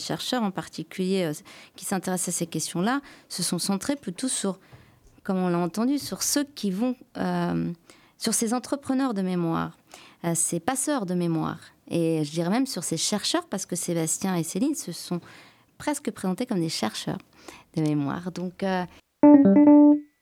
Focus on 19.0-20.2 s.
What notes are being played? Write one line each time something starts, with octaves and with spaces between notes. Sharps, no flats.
D4
C#4
G3
D4
D4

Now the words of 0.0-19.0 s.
chercheurs en particulier euh, qui s'intéressent à ces questions-là se sont centrés plutôt sur, comme on l'a entendu, sur ceux qui vont, sur ces entrepreneurs de mémoire, ces passeurs de mémoire, et je dirais même sur ces chercheurs parce que Sébastien et Céline se sont presque présentés comme des chercheurs de mémoire. Donc euh,